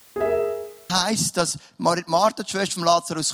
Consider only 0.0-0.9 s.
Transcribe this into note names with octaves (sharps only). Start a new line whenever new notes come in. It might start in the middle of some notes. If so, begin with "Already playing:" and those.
G#4 A#4 E5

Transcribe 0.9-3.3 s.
heißt dass Martha, die Schwester von Lazarus,